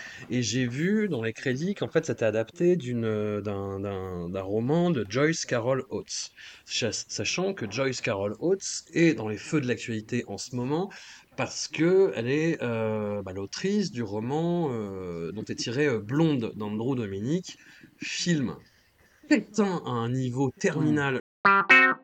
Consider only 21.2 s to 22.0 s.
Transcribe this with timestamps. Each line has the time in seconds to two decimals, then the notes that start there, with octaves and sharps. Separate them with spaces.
21.45 G3
21.70 C4 F#4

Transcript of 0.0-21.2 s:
et j'ai vu dans les crédits qu'en fait c'était adapté d'une, d'un, d'un, roman de Joyce Carol Oates. Sachant que Joyce Carol Oates est dans les feux de l'actualité en ce moment, parce que elle est euh, bah, l'autrice du roman euh, dont est tiré euh, Blonde d'Andrew Dominique, film putain à un niveau terminal.